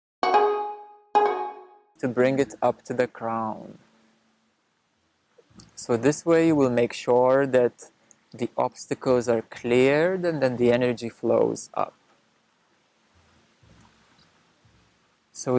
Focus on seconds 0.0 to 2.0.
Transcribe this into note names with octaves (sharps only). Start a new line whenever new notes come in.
F#4
G#4
G#4
F#4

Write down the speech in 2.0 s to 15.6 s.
to bring it up to the crown. So this way you will make sure that the obstacles are cleared and then the energy flows up. So